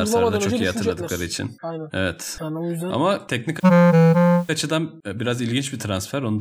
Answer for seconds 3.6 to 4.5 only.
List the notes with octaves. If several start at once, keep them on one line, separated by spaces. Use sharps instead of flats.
F#3
F3
E3
F3